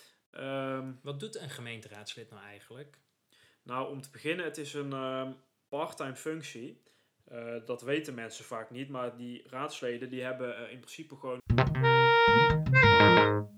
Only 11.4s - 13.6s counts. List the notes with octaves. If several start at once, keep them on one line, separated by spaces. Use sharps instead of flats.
A#2
C3
D#3
C3
A#4
G#2
D#3
D#3
C3
C5
G#2 A#4
F2
G#2
F2
G#2